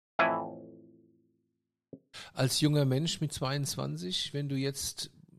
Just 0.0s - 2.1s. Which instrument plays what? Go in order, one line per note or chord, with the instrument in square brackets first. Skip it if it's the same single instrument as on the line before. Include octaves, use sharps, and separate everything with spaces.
[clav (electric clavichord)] F2 A2 E3 E4 G#5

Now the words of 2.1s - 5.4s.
als junger Mensch mit 22, wenn du jetzt,